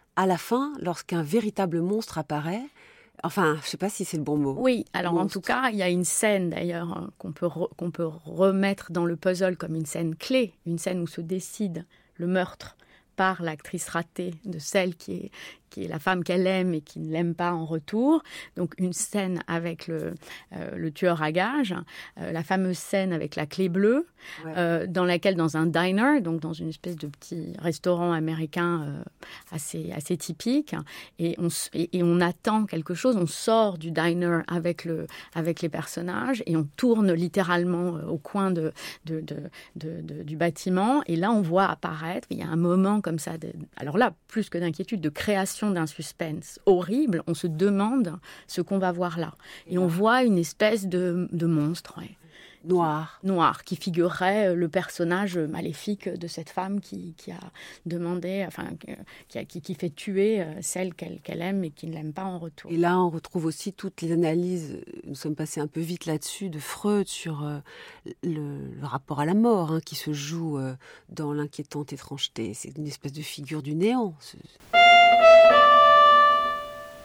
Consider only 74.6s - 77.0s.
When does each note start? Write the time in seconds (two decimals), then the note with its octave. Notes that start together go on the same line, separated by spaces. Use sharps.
74.75 F5
75.21 E5
75.52 D5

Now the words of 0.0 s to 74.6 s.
à la fin, lorsqu'un véritable monstre apparaît. Enfin, je sais pas si c'est le bon mot. Oui, alors en tout cas, il y a une scène d'ailleurs euh, qu'on peut, re- qu'on peut remettre dans le puzzle comme une scène clé, une scène où se décide le meurtre par l'actrice ratée de celle qui est, qui est la femme qu'elle aime et qui ne l'aime pas en retour. Donc une scène avec le, euh, le tueur à gages, euh, la fameuse scène avec la clé bleue, Ouais. euh, dans laquelle dans un diner, donc dans une espèce de petit restaurant américain assez assez typique, et on et, et on attend quelque chose, on sort du diner avec le avec les personnages et on tourne littéralement au coin de, de, de, de- de- du bâtiment et là on voit apparaître, il y a un moment comme ça, de, alors là plus que d'inquiétude, de création d'un suspense horrible, on se demande ce qu'on va voir là et on voit une espèce de, de monstre. ouais. Noir. Noir, qui figurerait euh, le personnage maléfique de cette femme qui, qui a demandé, enfin, qui, a, qui, qui, fait tuer euh, celle qu'elle aime et qui ne l'aime pas en retour. Et là, on retrouve aussi toutes les analyses, nous sommes passés un peu vite là-dessus, de Freud sur euh, le, le, rapport à la mort hein, qui se joue euh, dans l'inquiétante étrangeté. C'est une espèce de figure du néant.